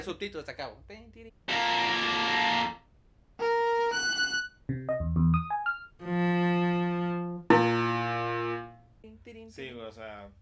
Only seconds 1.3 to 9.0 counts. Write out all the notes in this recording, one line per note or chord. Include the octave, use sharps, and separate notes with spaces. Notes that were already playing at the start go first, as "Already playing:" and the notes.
F2 A#3
A#4
F#6
C3
D#5
E2
E2
D#6
G#5
F6
F3
A#2 E4